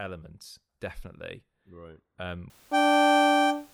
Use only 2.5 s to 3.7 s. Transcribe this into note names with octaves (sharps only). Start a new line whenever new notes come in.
D4 G5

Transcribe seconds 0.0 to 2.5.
element definitely Right. um,